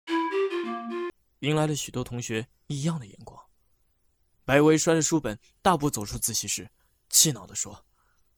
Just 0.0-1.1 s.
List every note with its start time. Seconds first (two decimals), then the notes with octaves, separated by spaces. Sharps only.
0.08 E4
0.31 G4
0.50 F4
0.65 A#3
0.89 F4